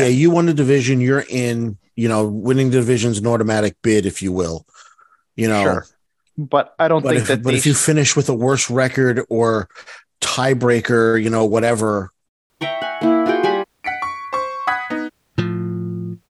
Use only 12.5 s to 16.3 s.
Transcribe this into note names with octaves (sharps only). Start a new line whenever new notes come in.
E5 G5 A#5 C#6
F#5 G#5
A#3 E4
F4 F#4 G#4 G5
G3 G4 G#5 B5
F#5 B6 C#7 D7
C#6
C5 C#6
F#5 B5 D#6 F#6 G#6 B6
B3 D#4
A2 F3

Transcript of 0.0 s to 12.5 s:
Yeah. you won the division you're in you know winning the division's an automatic bid if you will you know Sure. but I don't but, think if, that but if you finish with a worse record or tiebreaker you know whatever